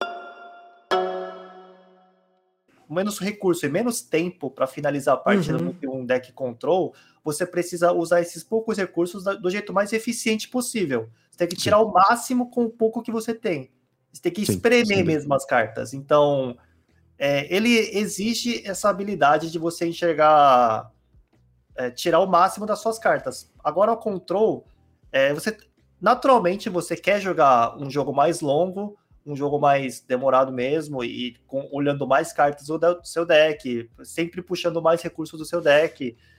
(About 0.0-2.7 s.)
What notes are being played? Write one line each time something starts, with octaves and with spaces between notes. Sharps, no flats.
F5
F#3 E5 F#5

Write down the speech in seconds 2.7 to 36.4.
menos recurso e menos tempo para finalizar a partida Uhum. do que um deck control, você precisa usar esses poucos recursos do jeito mais eficiente possível. Você tem que tirar o máximo com o pouco que você tem. Você tem que Sim, espremer mesmo as cartas. Então, é, ele exige essa habilidade de você enxergar, é, tirar o máximo das suas cartas. Agora, o control, é, você naturalmente você quer jogar um jogo mais longo, um jogo mais demorado mesmo e com- olhando mais cartas do, do seu deck, sempre puxando mais recursos do seu deck.